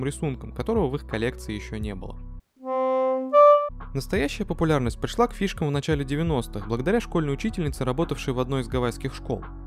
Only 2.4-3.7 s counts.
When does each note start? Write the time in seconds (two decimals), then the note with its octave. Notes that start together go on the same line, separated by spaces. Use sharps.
2.59 C4
3.33 D5